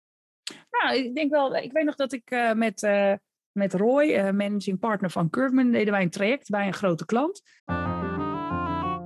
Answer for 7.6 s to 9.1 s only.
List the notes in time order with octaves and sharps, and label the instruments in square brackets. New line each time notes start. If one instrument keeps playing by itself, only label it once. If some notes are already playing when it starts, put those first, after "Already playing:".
[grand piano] F2 [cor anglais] D4
[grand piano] F2 [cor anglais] D#4
[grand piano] G3 [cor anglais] D4
[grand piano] D3 [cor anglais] D#4
[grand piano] D3 [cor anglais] E4
[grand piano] F2 [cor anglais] F4
[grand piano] D3 [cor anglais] E4
[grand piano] F3 [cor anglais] F#4